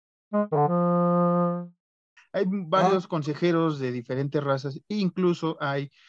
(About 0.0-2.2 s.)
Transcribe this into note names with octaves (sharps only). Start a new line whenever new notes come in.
G#3
D#3
D3
F3